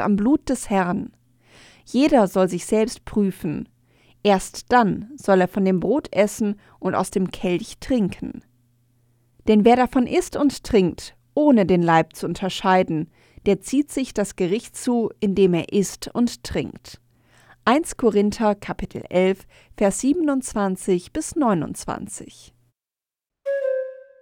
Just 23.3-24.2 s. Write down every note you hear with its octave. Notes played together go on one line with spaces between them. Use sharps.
C#5
C5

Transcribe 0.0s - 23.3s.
am Blut des Herrn. Jeder soll sich selbst prüfen. Erst dann soll er von dem Brot essen und aus dem Kelch trinken. Denn wer davon isst und trinkt, ohne den Leib zu unterscheiden, der zieht sich das Gericht zu, indem er isst und trinkt. 1 Korinther Kapitel 11, Vers 27 bis 29.